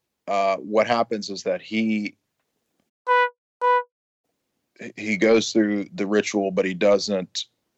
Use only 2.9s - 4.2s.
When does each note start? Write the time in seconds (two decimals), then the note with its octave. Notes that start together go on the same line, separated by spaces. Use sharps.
3.08 B4
3.62 B4